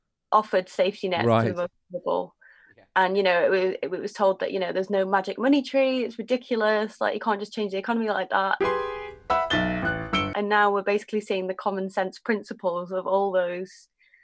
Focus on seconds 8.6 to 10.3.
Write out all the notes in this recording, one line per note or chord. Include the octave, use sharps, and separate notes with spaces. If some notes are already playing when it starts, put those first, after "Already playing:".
G4 G#4 B4 G#5 C6
E5 F#5 B5 E6
B1 E5 A6 G7
A1 F#6
G1 E6 C#7 D7 G7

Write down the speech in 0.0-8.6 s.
offered safety nets right. to the vulnerable. And you know, it was, it was told that you know there's no magic money tree. It's ridiculous. Like you can't just change the economy like that.